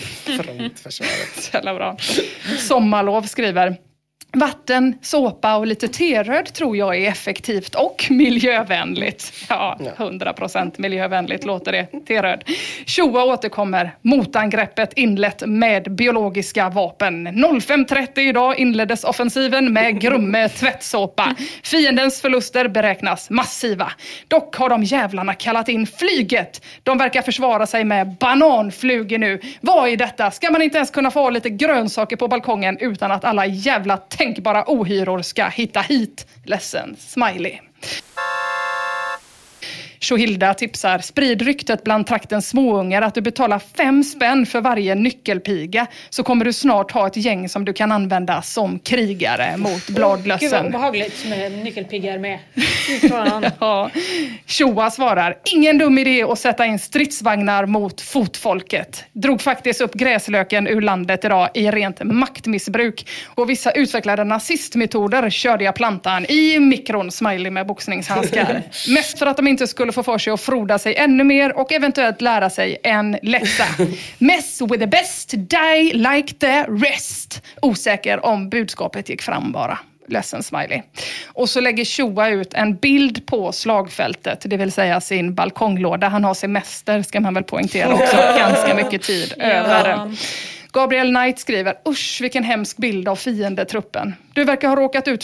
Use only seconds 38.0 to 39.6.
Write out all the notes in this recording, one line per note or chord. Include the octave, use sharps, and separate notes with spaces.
C5 C#5 F5 A5 E6